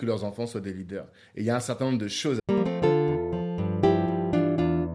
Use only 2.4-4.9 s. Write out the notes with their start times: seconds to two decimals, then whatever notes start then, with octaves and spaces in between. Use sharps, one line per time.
2.49 G3 A#3
2.57 F3
2.66 A3 C4
2.82 D3 F4 A4
3.08 E2
3.33 F3
3.58 G2
3.83 F3 E4 G4
4.08 G2
4.33 E3 D4 F4
4.58 E2 D4 F4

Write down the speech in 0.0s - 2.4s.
que leurs enfants soient des leaders. Et il y a un certain nombre de choses